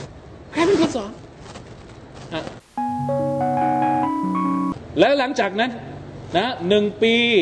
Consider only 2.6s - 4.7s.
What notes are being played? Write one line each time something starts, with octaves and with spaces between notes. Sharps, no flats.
B3 G#5
C#3
C#5
D#4
B3 F#5
G#5
D#4 F#5
D#4 G#5
C#4 B5
F#3
C#6
C#4